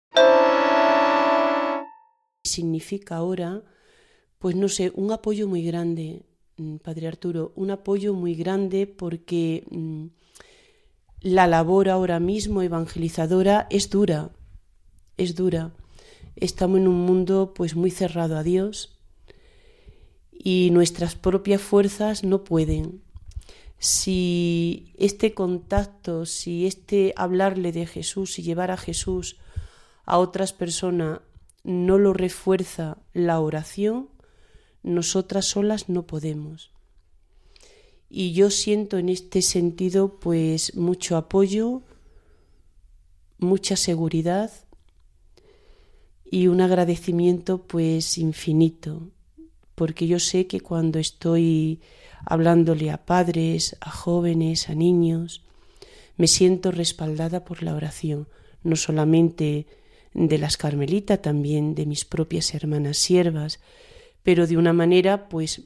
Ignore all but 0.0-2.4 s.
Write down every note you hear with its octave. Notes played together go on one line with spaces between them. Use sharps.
C#4 D4 E4 C5 E5 A5 A#5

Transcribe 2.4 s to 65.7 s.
significa ahora, pues no sé, un apoyo muy grande, Padre Arturo, un apoyo muy grande porque la labor ahora mismo evangelizadora es dura, es dura. Estamos en un mundo pues muy cerrado a Dios y nuestras propias fuerzas no pueden. Si este contacto, si este hablarle de Jesús y llevar a Jesús a otras personas no lo refuerza la oración, nosotras solas no podemos. Y yo siento en este sentido pues mucho apoyo, mucha seguridad y un agradecimiento pues infinito, porque yo sé que cuando estoy hablándole a padres, a jóvenes, a niños, me siento respaldada por la oración, no solamente de las carmelitas, también de mis propias hermanas siervas, pero de una manera pues